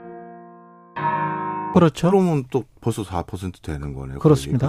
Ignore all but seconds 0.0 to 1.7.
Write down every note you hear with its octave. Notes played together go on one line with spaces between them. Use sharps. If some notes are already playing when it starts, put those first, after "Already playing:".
Already playing: F3 A#3
G#2 D#3 F#3